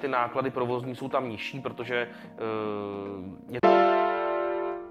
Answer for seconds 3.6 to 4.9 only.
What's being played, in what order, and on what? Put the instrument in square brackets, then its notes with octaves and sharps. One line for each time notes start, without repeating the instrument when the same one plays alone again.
[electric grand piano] G3 F4 A4 E5 F5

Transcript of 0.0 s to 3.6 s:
ty náklady provozní jsou tam nižší, protože e, je